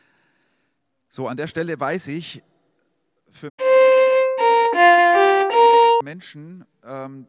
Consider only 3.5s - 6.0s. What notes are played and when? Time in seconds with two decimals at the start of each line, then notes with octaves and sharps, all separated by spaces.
3.63 C5
4.39 A#4
4.76 F4
5.15 G4
5.53 A#4